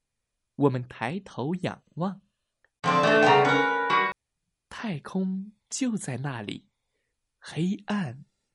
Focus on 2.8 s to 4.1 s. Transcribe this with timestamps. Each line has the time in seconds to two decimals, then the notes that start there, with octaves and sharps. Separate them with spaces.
2.84 D3 F3 C4 D4
3.03 E3 A3 C#4 D4
3.22 C#3 G3 B3 G5 A#5
3.45 C#4 A#4 B4
3.90 G3 F#4